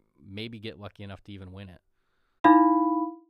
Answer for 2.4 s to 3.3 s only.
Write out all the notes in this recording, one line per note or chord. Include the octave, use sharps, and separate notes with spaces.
D#4 E4 F5 B5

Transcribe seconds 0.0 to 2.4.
maybe get lucky enough to even win it.